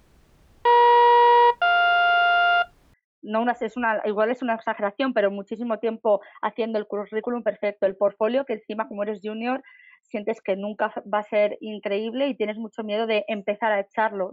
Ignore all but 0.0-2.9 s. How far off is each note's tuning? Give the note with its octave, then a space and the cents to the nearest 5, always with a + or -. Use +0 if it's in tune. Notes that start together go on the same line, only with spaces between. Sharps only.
A#4 +45
F5 +5